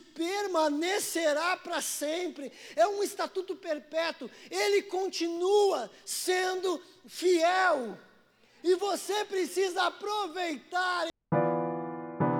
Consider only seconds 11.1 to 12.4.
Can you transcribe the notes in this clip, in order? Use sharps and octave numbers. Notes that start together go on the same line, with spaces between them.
E3 B3 F4 B4 D5
C3 E3 B3 D4